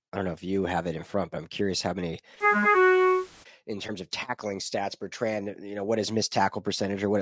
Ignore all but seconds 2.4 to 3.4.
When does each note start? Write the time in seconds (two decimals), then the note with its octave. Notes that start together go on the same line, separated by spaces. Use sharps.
2.42 G#4
2.53 G#3
2.64 G#4
2.74 F#4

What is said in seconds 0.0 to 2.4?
I don't know if you have it in front, but I'm curious how many,